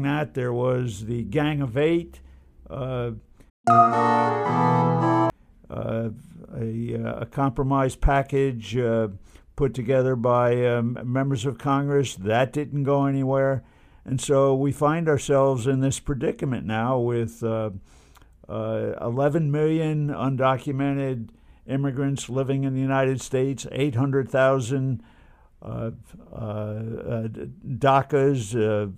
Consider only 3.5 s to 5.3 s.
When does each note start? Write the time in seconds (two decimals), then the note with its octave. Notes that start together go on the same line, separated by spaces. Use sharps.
3.67 A#2 A#3 F5 D#6
3.92 D4 F#4 A4 A#4
4.23 G#4
4.46 B2 E3 A#3 B3 A4 B5
5.01 C4 E4 A4 D5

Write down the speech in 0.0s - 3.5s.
that, there was the Gang of Eight, uh,